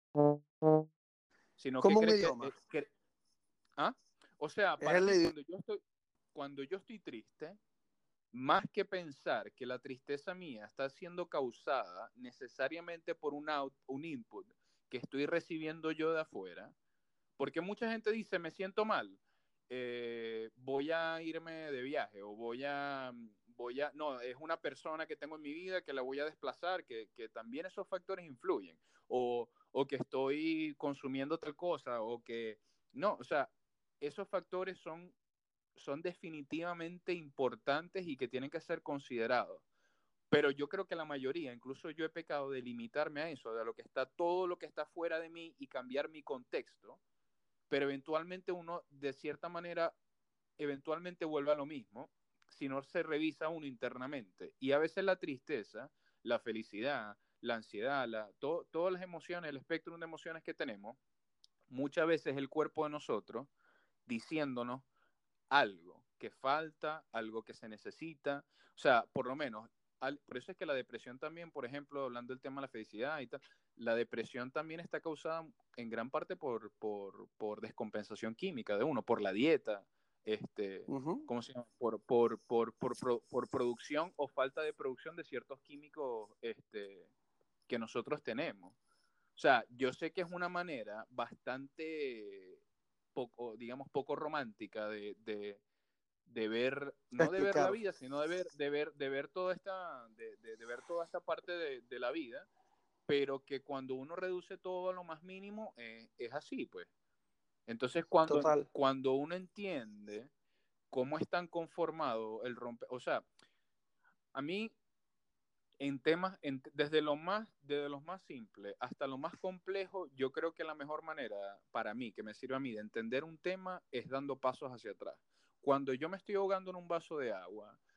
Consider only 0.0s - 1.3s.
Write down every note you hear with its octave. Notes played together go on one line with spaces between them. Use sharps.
D3
D#3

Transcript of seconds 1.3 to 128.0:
sino que, cree ¿Ah? O sea, cuando, yo estoy, cuando yo estoy triste, más que pensar que la tristeza mía está siendo causada necesariamente por un, un input que estoy recibiendo yo de afuera, porque mucha gente dice, me siento mal, eh, voy a irme de viaje o voy a, voy a, no, es una persona que tengo en mi vida que la voy a desplazar, que, que también esos factores influyen, o, o que estoy consumiendo tal cosa, o que, no, o sea, esos factores son son definitivamente importantes y que tienen que ser considerados. Pero yo creo que la mayoría, incluso yo he pecado de limitarme a eso, de lo que está todo lo que está fuera de mí y cambiar mi contexto, pero eventualmente uno, de cierta manera, eventualmente vuelve a lo mismo si no se revisa uno internamente. Y a veces la tristeza, la felicidad, la ansiedad, la, todas las emociones, el espectro de emociones que tenemos, muchas veces el cuerpo de nosotros diciéndonos, algo que falta, algo que se necesita. O sea, por lo menos, por eso es que la depresión también, por ejemplo, hablando del tema de la felicidad y tal, la depresión también está causada en gran parte por, por, descompensación química de uno, por la dieta, este, ¿cómo se llama? Por, por, por, por, producción o falta de producción de ciertos químicos este, que nosotros tenemos. O sea, yo sé que es una manera bastante poco, digamos, poco romántica de, de, de ver, no de ver la vida, sino de ver, de ver, de ver toda esta, de, de ver toda esta parte de, la vida, pero que cuando uno reduce todo a lo más mínimo, eh, es así, pues. Entonces, cuando, cuando uno entiende cómo están conformados el rompe, o sea, a mí en temas, desde, lo más, desde los más simples hasta lo más complejo, yo creo que la mejor manera para mí, que me sirve a mí de entender un tema, es dando pasos hacia atrás. Cuando yo me estoy ahogando en un vaso de agua,